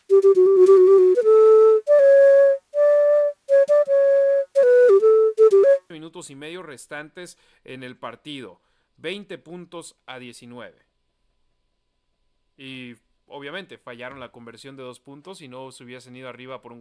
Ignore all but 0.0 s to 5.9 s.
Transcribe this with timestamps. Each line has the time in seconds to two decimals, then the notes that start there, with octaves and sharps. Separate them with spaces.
0.10 G4
0.23 G4
0.36 F#4
0.46 G4
0.57 F#4
0.67 G4
0.77 F#4
0.87 G4
0.98 F#4
1.16 B4
1.24 A4
1.88 D5
1.99 C#5
2.75 D5
3.50 C#5
3.69 D5
3.88 C#5
4.56 C#5
4.63 B4
4.89 G4
5.01 A4
5.38 A4
5.52 G4
5.64 C#5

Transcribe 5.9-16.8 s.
minutos y medio restantes en el partido. 20 puntos a 19. Y obviamente fallaron la conversión de dos puntos y no se hubiesen ido arriba por un